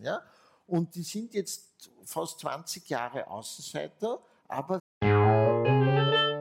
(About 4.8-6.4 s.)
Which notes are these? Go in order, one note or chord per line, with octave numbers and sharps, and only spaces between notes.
G#2 G#4
A2
A#2
C3 G#4
G4
C#3
A4
D3 A4